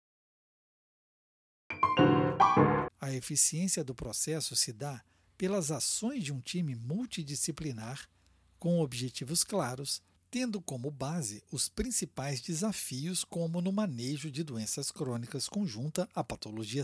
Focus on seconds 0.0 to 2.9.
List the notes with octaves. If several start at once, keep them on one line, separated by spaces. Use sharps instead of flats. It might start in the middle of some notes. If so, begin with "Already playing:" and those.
D7
C6
F1 A2 D3 F#4 C5 F7
G5 G#5 B5 C#6 D6
A1 D2 G#3 D4 A#4 C6